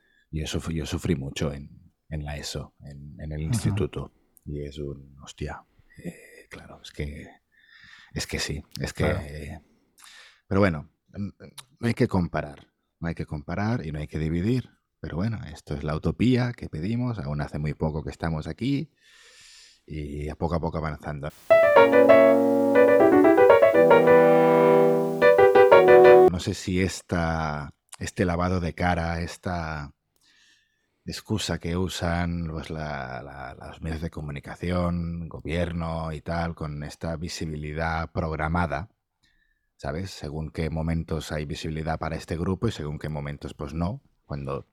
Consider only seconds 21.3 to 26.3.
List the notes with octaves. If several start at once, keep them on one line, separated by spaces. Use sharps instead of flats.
E5
D5
A#2 A#3 C#4 A#4 C#5
B4 D5
C#5 E5
B4 D5
B4 D5
E4 G4
D4 F#4
E4 G4
G4 B4
A#4 C#5
C#5 E5
E3 G3 B3 E4 G4 B4 D5
A#4 C#5
B4 D5
B4 D5
G4 B4
G4 B4
E3 B3 F#4 A#4 C#5
B4 D5
B4 D5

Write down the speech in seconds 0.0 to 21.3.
Yo, yo sufrí mucho en, en la ESO, en, el instituto. Y es un, hostia, eh, claro, es que, es que sí, es que... pero bueno, no hay que comparar, no hay que comparar y no hay que dividir. Pero bueno, esto es la utopía que pedimos, aún hace muy poco que estamos aquí y a poco a poco avanzando.